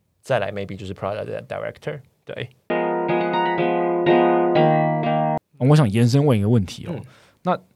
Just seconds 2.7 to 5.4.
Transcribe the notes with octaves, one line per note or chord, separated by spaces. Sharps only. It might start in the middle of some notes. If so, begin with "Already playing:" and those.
Already playing: F3 G#3 B3 A#4
F3 G#3 B3 G#4
F#5
A#5
B5
F3 G#3 B3
F3 G#3 B3 A#5
D#3 A#3 B5
D#3 A#3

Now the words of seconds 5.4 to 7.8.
我想延伸问一个问题哦，那